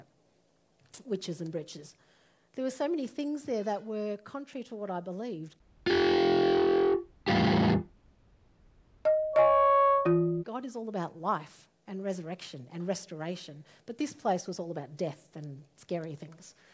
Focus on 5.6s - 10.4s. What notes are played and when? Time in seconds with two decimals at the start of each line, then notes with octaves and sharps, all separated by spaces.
5.87 F4 G4
7.28 E2 A2 G3 F4 G4
9.05 D#5
9.36 C#5 D#5 G#5
10.05 E3 F4